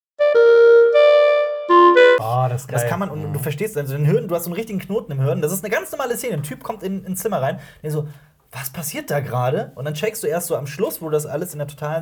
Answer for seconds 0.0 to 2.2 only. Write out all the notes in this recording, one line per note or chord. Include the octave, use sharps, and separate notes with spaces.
D5
A#4
D5
F4
B4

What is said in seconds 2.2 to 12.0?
Oh, das ist das geil. kann man, und du verstehst, also den Hirn, du hast so einen richtigen Knoten im Hirn. Das ist eine ganz normale Szene. Ein Typ kommt in ins Zimmer rein, der so, was passiert da gerade? Und dann checkst du erst so am Schluss, wo du das alles in der Totalen